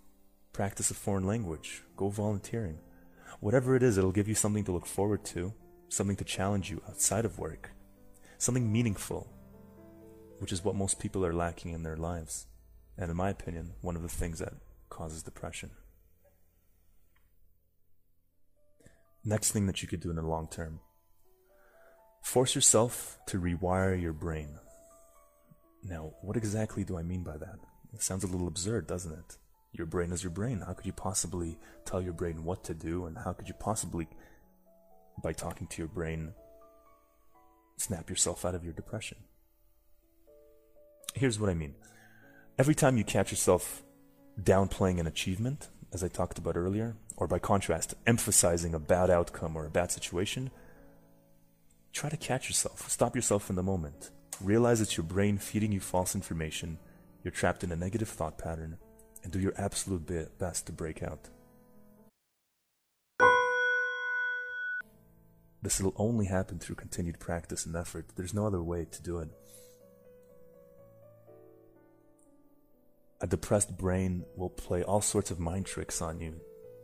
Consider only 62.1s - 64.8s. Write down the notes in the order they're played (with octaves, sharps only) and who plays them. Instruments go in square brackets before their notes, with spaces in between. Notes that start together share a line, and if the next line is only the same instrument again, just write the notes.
[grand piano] B4 B5 C6 [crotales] F#6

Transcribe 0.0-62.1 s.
Practice a foreign language. Go volunteering. Whatever it is, it'll give you something to look forward to, something to challenge you outside of work something meaningful, which is what most people are lacking in their lives. And in my opinion, one of the things that causes depression. Next thing that you could do in the long term force yourself to rewire your brain. Now, what exactly do I mean by that? It sounds a little absurd, doesn't it? Your brain is your brain. How could you possibly tell your brain what to do? And how could you possibly, by talking to your brain, snap yourself out of your depression. Here's what I mean. Every time you catch yourself downplaying an achievement, as I talked about earlier, or by contrast, emphasizing a bad outcome or a bad situation, try to catch yourself. Stop yourself in the moment. Realize it's your brain feeding you false information, you're trapped in a negative thought pattern, and do your absolute best to break out.